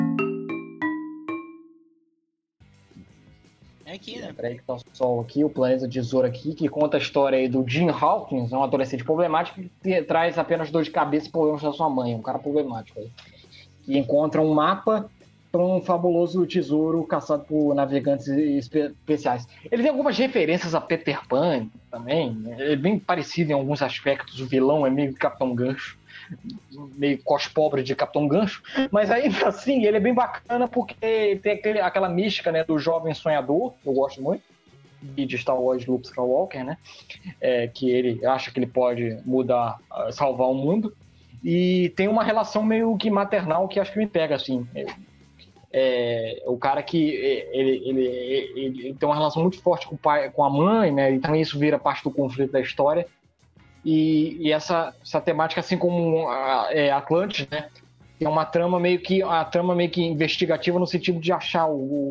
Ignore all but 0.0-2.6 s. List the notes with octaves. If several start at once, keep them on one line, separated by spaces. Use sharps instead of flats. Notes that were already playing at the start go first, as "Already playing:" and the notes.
Already playing: E3 A#3 C#4
G4
E4
D#4
E4